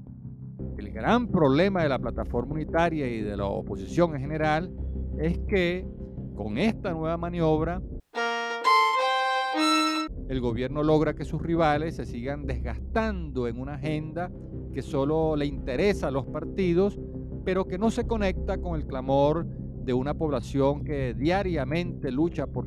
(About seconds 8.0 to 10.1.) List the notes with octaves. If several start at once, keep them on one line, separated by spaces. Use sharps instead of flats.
A#3 A#4
A4 C6
C5 G5
D#4 E6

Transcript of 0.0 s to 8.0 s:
El gran problema de la plataforma unitaria y de la oposición en general es que con esta nueva maniobra